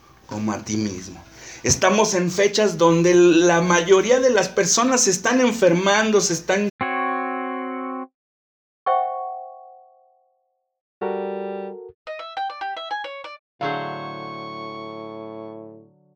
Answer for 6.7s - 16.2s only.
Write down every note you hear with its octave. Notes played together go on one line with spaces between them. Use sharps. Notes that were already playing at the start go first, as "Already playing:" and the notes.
C4 F#4 C#5
C5 E5 F#5 G5 C#6
G3 F#4 A4 A#4
D#5
E5
G5
D5
G4
E5
G#5
C#5
D5
A2 D3 F#3 G#4 A4 C5 F5 C#6